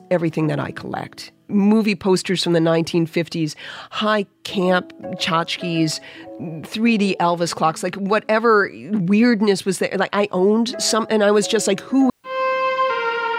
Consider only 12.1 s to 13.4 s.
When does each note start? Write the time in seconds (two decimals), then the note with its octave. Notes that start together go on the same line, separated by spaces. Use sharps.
12.27 C5
12.90 A#4